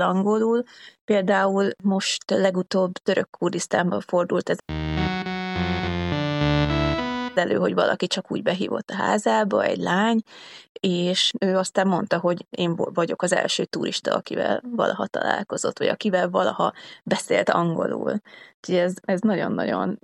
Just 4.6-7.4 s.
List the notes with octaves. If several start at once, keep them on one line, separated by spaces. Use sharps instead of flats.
D#2
F#3
F#3
F2
F2
D3
D2
E4
B3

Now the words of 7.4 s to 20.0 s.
elő, hogy valaki csak úgy behívott a házába, egy lány, és ő aztán mondta, hogy én vagyok az első turista, akivel valaha találkozott, vagy akivel valaha beszélt angolul. Úgyhogy ez, ez nagyon-nagyon